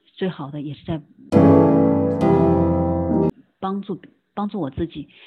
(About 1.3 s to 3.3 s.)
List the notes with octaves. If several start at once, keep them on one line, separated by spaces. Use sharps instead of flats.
G2 C#3 E3 A3 C#4 E4
F2 C3 E3 G3 C4 E4
E3 G3 A#3 D#4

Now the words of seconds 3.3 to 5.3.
帮助帮助我自己。